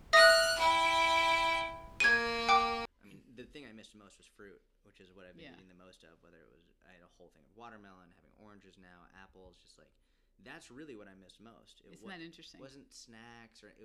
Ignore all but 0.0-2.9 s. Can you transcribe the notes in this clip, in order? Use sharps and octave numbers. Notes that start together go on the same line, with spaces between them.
E5 D#6 F6 F#6 A#6
E4 G5
A#3 G#6 D#7
G5 D6